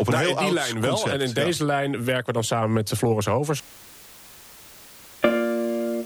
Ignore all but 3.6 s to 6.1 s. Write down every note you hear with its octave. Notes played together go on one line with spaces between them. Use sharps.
A#3 F4 D5